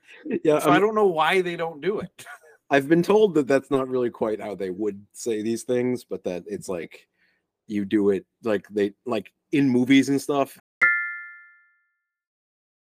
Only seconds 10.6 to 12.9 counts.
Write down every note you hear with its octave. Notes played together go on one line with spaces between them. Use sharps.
F6 A6 B6 C7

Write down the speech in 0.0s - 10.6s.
yeah, so I i don't know why they don't do it I've been told that that's not really quite how they would say these things, but that it's like you do it like they like in movies and stuff.